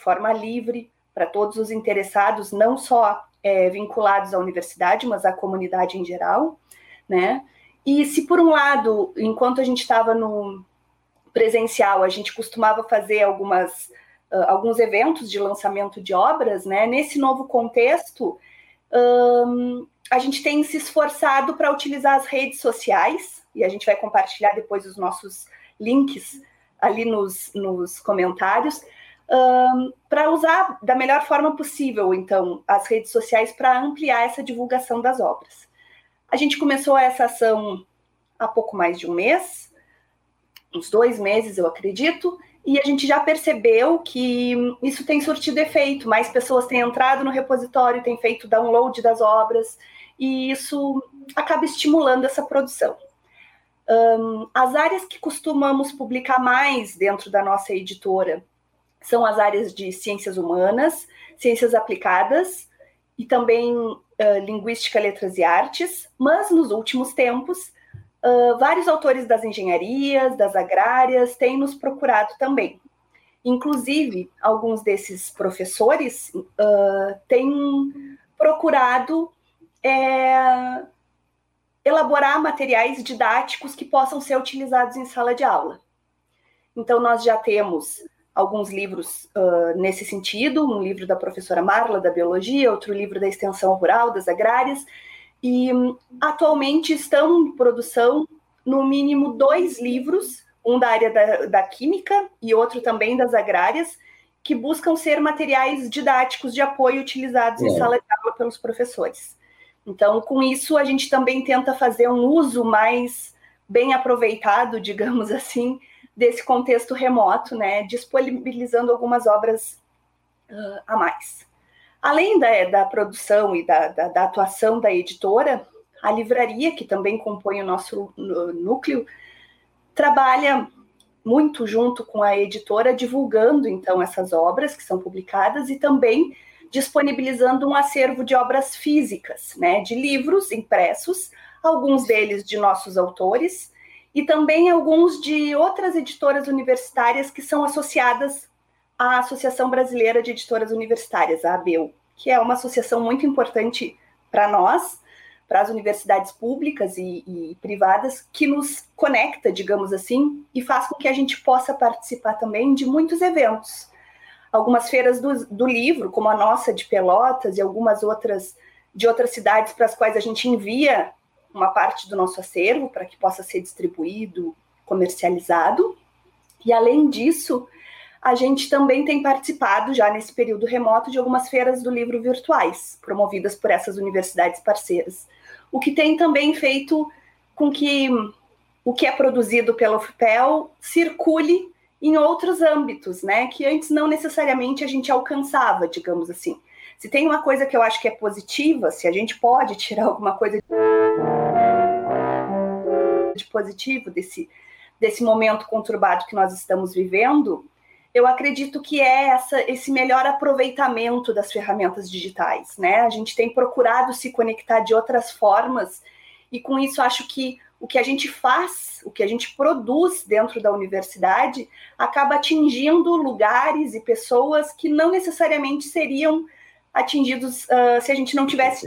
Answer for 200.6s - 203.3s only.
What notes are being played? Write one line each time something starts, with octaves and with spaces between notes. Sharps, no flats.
E4 A4
A#1 A#2 D3 D#3
G2 A#2 F#4 F5
C2
G3
F4 G4 G#4 C#5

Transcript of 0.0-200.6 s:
forma livre, para todos os interessados, não só é, vinculados à universidade, mas à comunidade em geral, né? E se por um lado, enquanto a gente estava no presencial, a gente costumava fazer algumas uh, alguns eventos de lançamento de obras, né? Nesse novo contexto, a gente tem se esforçado para utilizar as redes sociais e a gente vai compartilhar depois os nossos links ali nos, nos comentários um, para usar da melhor forma possível, então, as redes sociais para ampliar essa divulgação das obras. A gente começou essa ação há pouco mais de um mês, uns dois meses, eu acredito, e a gente já percebeu que isso tem surtido efeito. Mais pessoas têm entrado no repositório, têm feito download das obras, e isso acaba estimulando essa produção. Um, as áreas que costumamos publicar mais dentro da nossa editora são as áreas de ciências humanas, ciências aplicadas e também uh, linguística, letras e artes, mas nos últimos tempos, uh, vários autores das engenharias, das agrárias têm nos procurado também. Inclusive, alguns desses professores uh, têm procurado é, elaborar materiais didáticos que possam ser utilizados em sala de aula. Então, nós já temos alguns livros uh, nesse sentido, um livro da professora Marla, da Biologia, outro livro da Extensão Rural, das Agrárias, e um, atualmente estão em produção, no mínimo, dois livros, um da área da, da Química e outro também das Agrárias, que buscam ser materiais didáticos de apoio utilizados é. em sala de aula pelos professores. Então, com isso, a gente também tenta fazer um uso mais bem aproveitado, digamos assim, desse contexto remoto, né, disponibilizando algumas obras uh, a mais. Além da, da produção e da, da, da, atuação da editora, a livraria, que também compõe o nosso núcleo, trabalha muito junto com a editora, divulgando então essas obras que são publicadas e também disponibilizando um acervo de obras físicas, né, de livros impressos, alguns deles de nossos autores, e também alguns de outras editoras universitárias que são associadas à Associação Brasileira de Editoras Universitárias, a ABEU, que é uma associação muito importante para nós, para as universidades públicas e, e, privadas, que nos conecta, digamos assim, e faz com que a gente possa participar também de muitos eventos. Algumas feiras do, do livro, como a nossa de Pelotas e algumas outras de outras cidades para as quais a gente envia uma parte do nosso acervo para que possa ser distribuído, comercializado. E além disso, a gente também tem participado já nesse período remoto de algumas feiras do livro virtuais, promovidas por essas universidades parceiras, o que tem também feito com que o que é produzido pela UFPEL circule em outros âmbitos, né? Que antes não necessariamente a gente alcançava, digamos assim. Se tem uma coisa que eu acho que é positiva, se a gente pode tirar alguma coisa